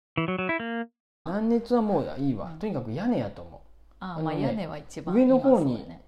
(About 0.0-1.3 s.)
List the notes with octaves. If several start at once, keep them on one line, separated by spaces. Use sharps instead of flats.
E3
F#3
F#3
E4
A#3